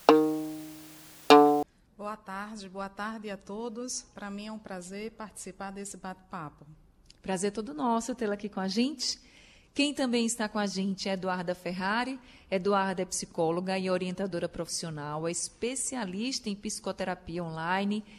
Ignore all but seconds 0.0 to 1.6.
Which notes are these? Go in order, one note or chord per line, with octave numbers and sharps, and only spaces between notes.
D#3
D3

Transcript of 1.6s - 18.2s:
Boa tarde, boa tarde a todos. Para mim é um prazer participar desse bate-papo. Prazer todo nosso tê-la aqui com a gente. Quem também está com a gente é Eduarda Ferrari. Eduarda é psicóloga e orientadora profissional, é especialista em psicoterapia online,